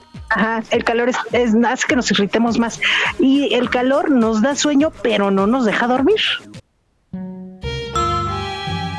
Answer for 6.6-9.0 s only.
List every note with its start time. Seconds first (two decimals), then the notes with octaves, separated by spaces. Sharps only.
7.13 F#3
7.63 C#2 C3 A#4
7.96 D2 G2 F4 E6
8.29 G4 G#5
8.67 F#2 E3 F3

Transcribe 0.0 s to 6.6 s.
Ajá, el calor es, es, hace que nos irritemos más. Y el calor nos da sueño, pero no nos deja dormir.